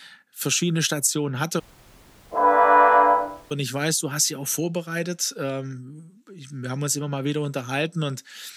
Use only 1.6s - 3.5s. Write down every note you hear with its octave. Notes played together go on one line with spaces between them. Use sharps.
G2 D3 A#3 E4 B4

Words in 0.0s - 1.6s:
verschiedene Stationen hatte.